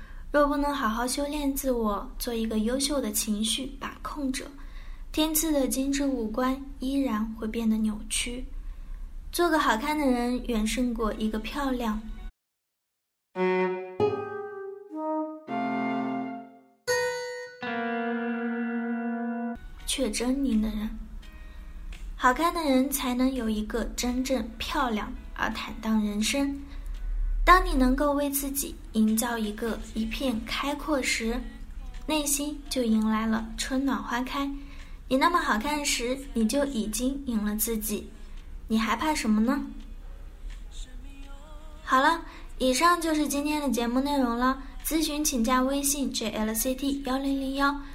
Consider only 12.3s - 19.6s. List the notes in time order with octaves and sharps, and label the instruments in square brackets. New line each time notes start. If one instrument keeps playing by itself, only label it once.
[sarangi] F#3
[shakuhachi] G4 [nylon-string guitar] G#4
[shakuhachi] D#4
[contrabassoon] C3 [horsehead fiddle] A3 F5
[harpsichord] B4 A#5
[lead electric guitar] A#3 B3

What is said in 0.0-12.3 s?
若不能好好修炼自我，做一个优秀的情绪把控者，天赐的精致五官依然会变得扭曲。做个好看的人，远胜过一个漂亮